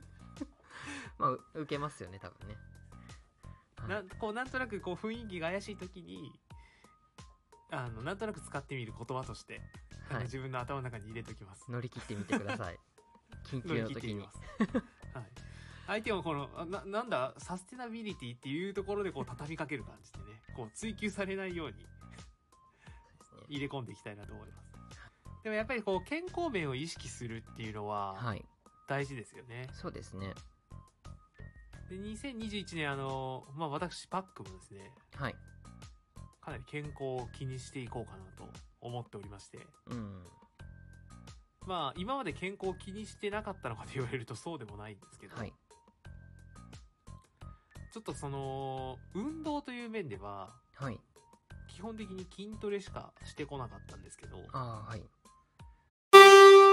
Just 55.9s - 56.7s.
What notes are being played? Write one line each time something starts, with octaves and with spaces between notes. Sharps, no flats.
G4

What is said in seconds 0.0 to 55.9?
まあう受けますよね多分ね、はい。なこうなんとなくこう雰囲気が怪しい時にあのなんとなく使ってみる言葉として、はい。自分の頭の中に入れておきます。乗り切ってみてください緊急の時に。は。い。相手もこの、あな、なんだ、サステナビリティっていうところでこう畳みかける感じでね、こう追求されないように。入れ込んでいきたいなと思います。でもやっぱりこう健康面を意識するっていうのははい。大事ですよね。そうですね。で、2021年あの、まあ私パックもですね、はい。かなり健康を気にしていこうかなと思っておりまして、うんまあ今まで健康を気にしてなかったのかと言われるとそうでもないんですけど、はい。ちょっとその、運動という面では、はい。基本的に筋トレしかしてこなかったんですけど、ああはい。